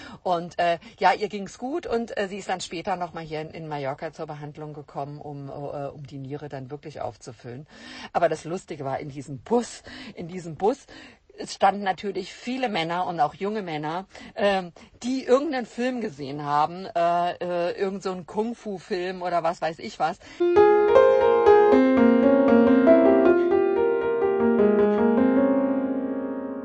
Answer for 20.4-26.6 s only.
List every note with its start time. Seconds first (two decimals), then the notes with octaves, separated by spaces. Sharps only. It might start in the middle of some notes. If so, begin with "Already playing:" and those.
Already playing: F4
20.56 G#4
20.88 A#4
20.95 C5
21.21 A#4
21.46 G#4
21.72 C4
21.97 A#3
22.23 C#4
22.48 A#3
22.67 C4
22.87 E4
23.05 G4
23.25 F4
23.51 G4
23.76 A#4
24.01 A#4
24.21 G4
24.40 A#3
24.59 G#3
24.79 G#3
24.98 A#3
25.17 C4
25.36 C#4